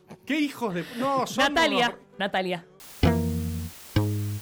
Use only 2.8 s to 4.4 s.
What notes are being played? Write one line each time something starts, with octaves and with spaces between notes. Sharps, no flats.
F2 E3 A#3
G#2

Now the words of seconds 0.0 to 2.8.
¿Qué hijos de.? No, son. Natalia, unos- Natalia.